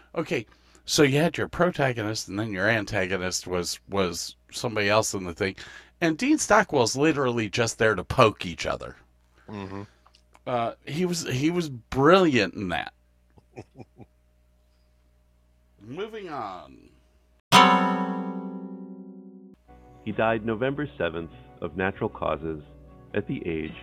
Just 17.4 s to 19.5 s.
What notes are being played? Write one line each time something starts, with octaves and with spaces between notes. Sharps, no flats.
F#3 G3 B3 C4 A4 C#5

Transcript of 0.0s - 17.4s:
"Okay, so you had your protagonist, and then your antagonist was was somebody else in the thing." And Dean Stockwell's literally just there to poke each other. hmm Uh, he was he was brilliant in that. Moving on.